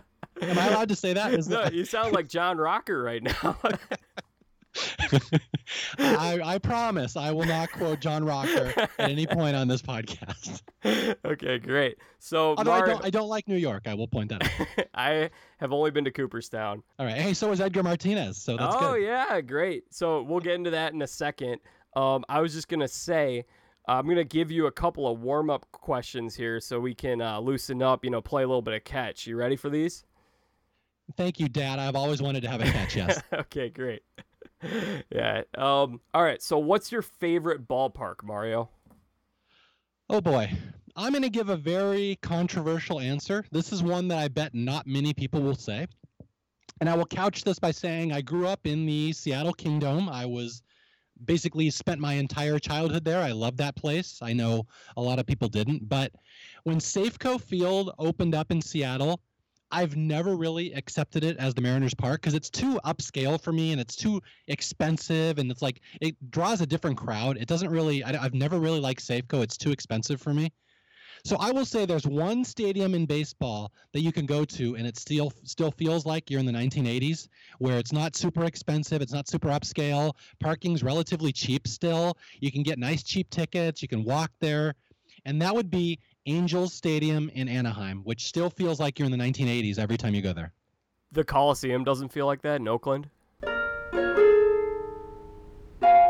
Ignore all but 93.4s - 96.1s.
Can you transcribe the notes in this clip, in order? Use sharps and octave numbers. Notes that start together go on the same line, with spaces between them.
A#4 D5
F4 A#4 C#5
D#4 G#4 A4
F#4 B4 F5 G#5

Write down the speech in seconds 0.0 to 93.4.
Am I allowed to say that? Is no, that... you sound like John Rocker right now. I, I promise I will not quote John Rocker at any point on this podcast. okay, great. So Although I don't, I don't like New York. I will point that out. I have only been to Cooperstown. All right. Hey, so is Edgar Martinez. So that's oh good. yeah, great. So we'll get into that in a second. Um, I was just gonna say. I'm gonna give you a couple of warm-up questions here, so we can uh, loosen up. You know, play a little bit of catch. You ready for these? Thank you, Dad. I've always wanted to have a catch. Yes. okay, great. yeah. Um. All right. So, what's your favorite ballpark, Mario? Oh boy. I'm going to give a very controversial answer. This is one that I bet not many people will say. And I will couch this by saying I grew up in the Seattle Kingdome. I was basically spent my entire childhood there. I love that place. I know a lot of people didn't, but when Safeco Field opened up in Seattle, I've never really accepted it as the Mariners Park because it's too upscale for me and it's too expensive and it's like it draws a different crowd. It doesn't really. I, have never really liked Safeco. It's too expensive for me. So I will say there's one stadium in baseball that you can go to and it still still feels like you're in the 1980s where it's not super expensive, it's not super upscale, parking's relatively cheap still. You can get nice cheap tickets, you can walk there. And that would be Angels Stadium in Anaheim, which still feels like you're in the 1980s every time you go there. The Coliseum doesn't feel like that in Oakland.